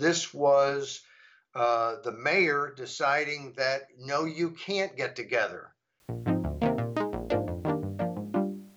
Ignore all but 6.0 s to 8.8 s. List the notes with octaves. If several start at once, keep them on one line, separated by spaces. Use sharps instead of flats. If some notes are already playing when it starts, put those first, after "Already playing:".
A#1
G#2 F3 C4 D#4
D2
C3 D#3 A#3
A#2
G#3 D#4
A#1
G#2 F3 A#3 D4
F2
D#3 G3 A#3 D4
G2
F3 A#3 D4
G#2
G3 D4 F4